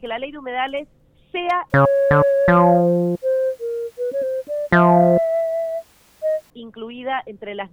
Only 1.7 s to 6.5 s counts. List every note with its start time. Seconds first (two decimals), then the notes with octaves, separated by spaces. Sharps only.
1.73 C#3 C#5
2.11 D3
2.48 F3
3.23 C5
3.60 A#4
3.98 B4
4.13 C#5
4.23 C5
4.48 D5
4.72 F3 E5
6.23 D#5